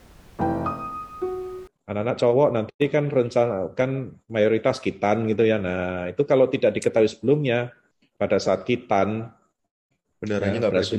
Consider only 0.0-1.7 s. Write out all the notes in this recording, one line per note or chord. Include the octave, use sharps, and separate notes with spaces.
F1 E3 G5
D#6
F#4